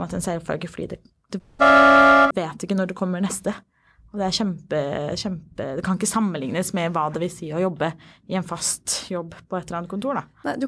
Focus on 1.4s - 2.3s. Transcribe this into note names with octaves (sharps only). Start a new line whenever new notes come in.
C#4 D5 E5 F5